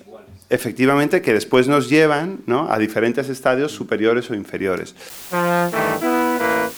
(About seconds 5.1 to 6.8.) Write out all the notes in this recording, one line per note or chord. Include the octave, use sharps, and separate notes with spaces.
F3
G2 D#3 E3 A3
B3 E4
A1 A#3 E4 B4